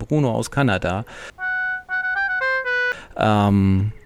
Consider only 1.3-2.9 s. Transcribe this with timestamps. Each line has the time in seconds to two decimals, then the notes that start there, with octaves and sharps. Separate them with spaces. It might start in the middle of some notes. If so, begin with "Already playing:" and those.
1.40 F#5
1.90 F#5
2.03 F#5
2.15 G5
2.28 F#5
2.41 C5
2.66 B4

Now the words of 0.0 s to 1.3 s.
Bruno aus Kanada,